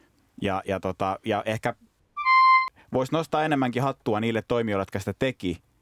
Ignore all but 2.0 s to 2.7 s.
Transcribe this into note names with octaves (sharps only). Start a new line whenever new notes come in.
D6
C6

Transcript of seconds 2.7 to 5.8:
voisi nostaa enemmänkin hattua niille toimijoille, jotka sitä teki